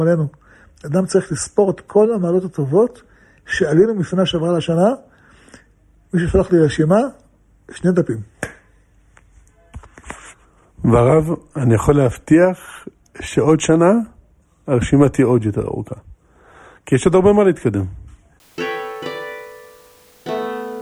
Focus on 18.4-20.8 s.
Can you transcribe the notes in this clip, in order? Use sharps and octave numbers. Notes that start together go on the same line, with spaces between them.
A4 B4 C#5 G5
B4 D5
A3 B3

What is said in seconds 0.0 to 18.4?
עלינו. אדם צריך לספור את כל המעלות הטובות שעלינו מפנה שעברה לשנה, מי ששלח לי רשימה, שני דפים. והרב, אני יכול להבטיח שעוד שנה הרשימה תהיה עוד יותר ארוכה. כי יש עוד הרבה מה להתקדם.